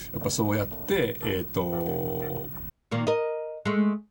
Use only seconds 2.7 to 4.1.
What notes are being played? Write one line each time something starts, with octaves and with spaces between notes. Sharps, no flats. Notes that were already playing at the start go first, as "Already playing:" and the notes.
A#2 D#3 A#3
A#4 D#5
G#3 A3